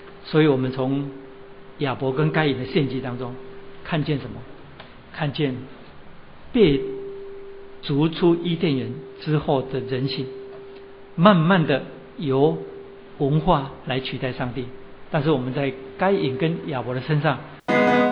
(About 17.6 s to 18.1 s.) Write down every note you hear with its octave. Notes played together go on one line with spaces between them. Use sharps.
G#3 B3
G#3 B3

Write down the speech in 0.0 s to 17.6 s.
所以我们从亚伯跟该隐的献祭当中看见什么？看见被逐出伊甸园之后的人性，慢慢的由文化来取代上帝。但是我们在该隐跟亚伯的身上，